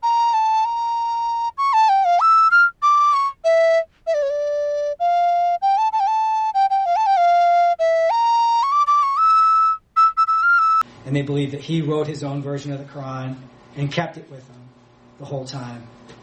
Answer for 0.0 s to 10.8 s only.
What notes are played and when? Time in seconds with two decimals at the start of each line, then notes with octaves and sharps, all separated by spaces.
0.03 A#5
0.34 A5
0.65 A#5
1.58 C#6
1.73 A5
1.89 G5
2.05 F5
2.20 E6
2.51 F6
2.82 D6
3.14 C#6
3.44 E5
4.07 E5
4.14 D5
4.22 C#5
4.30 D5
5.00 F5
5.62 G5
5.78 A5
5.92 A5
6.00 G5
6.07 A5
6.54 G5
6.70 G5
6.86 F5
6.96 A5
7.06 G5
7.17 F5
7.79 E5
8.10 A#5
8.63 C#6
8.72 D6
8.87 D6
9.03 C#6
9.18 E6
9.97 E6
10.17 E6
10.27 E6
10.43 F6
10.59 E6